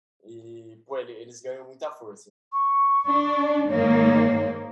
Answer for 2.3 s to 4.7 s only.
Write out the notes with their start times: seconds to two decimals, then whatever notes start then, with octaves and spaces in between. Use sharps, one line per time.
2.52 C#6
3.07 D4
3.69 G#2 D#3 A#3 C#5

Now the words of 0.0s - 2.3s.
e pô, eles ganham muita força.